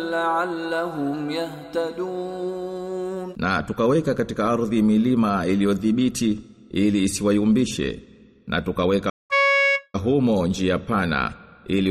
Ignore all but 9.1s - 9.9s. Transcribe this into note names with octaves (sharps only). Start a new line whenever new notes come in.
C#5